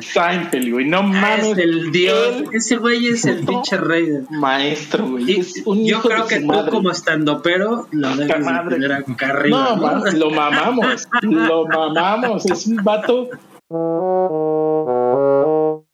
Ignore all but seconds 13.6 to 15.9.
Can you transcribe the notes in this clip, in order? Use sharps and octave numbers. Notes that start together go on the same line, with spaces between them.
E3
F#3
D#3
B2
C#3
D#3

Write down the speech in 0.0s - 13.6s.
Seinfeld, güey, no mames. Es el dios, ese güey es el pinche rey. Maestro, güey. yo creo que tú como estando pero lo debes de tener acá arriba. No, lo mamamos, lo mamamos, es un vato